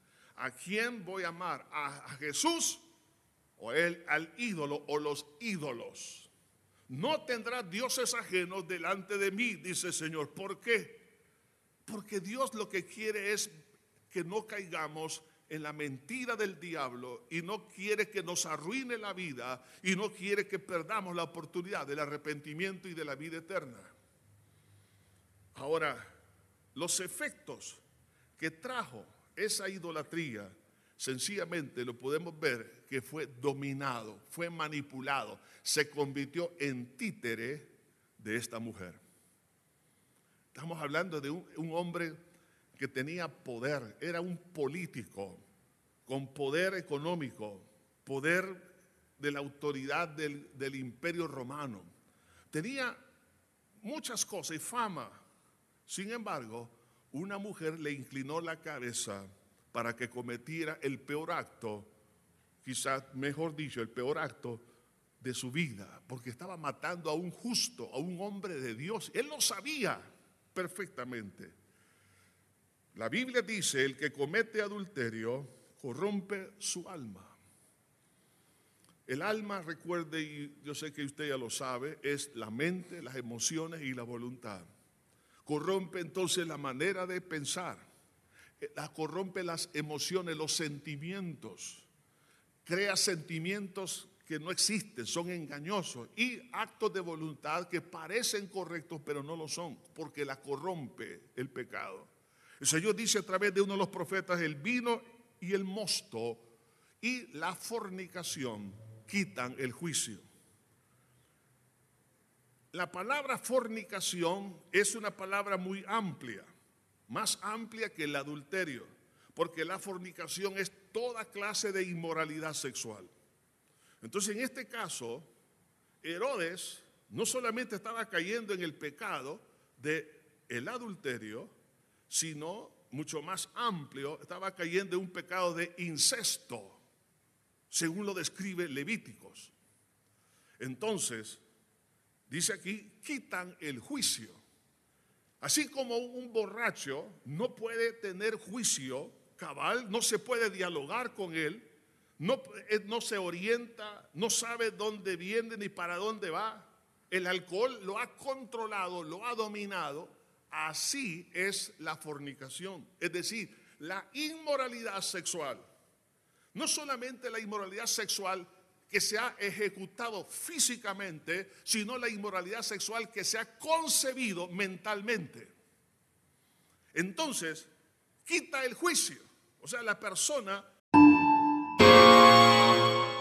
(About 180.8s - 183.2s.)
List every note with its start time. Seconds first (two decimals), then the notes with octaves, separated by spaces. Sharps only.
180.94 D4 A5 B5
181.80 A#2 G#4 C5 C#5 C#6